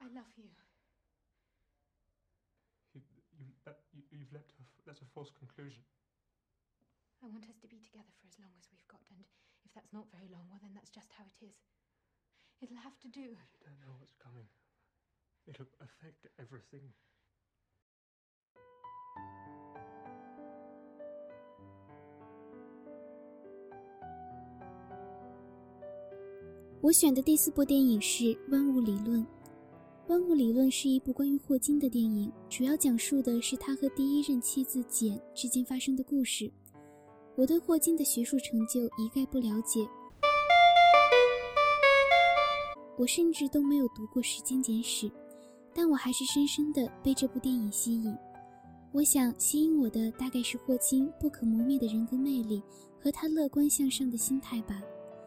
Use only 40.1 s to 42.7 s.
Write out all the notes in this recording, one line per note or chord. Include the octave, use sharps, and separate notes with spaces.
D5
F5
F5
D5
B4
D5
C#5
F5
D5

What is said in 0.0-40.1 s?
I love you. You, you, that, you, you've left a, that's a false conclusion. I want us to be together for as long as we've got, and if that's not very long, well, then that's just how it is. It'll have to do. You don't know what's coming. It'll affect everything. 我选的第四部电影是《万物理论》。《万物理论》是一部关于霍金的电影，主要讲述的是他和第一任妻子简之间发生的故事。我对霍金的学术成就一概不了解，